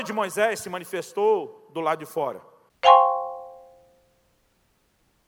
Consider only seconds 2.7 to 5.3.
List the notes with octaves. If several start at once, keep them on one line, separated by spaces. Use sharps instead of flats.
C5 F5 G5 G#5 C6 C#6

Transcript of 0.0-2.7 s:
de Moisés se manifestou do lado de fora,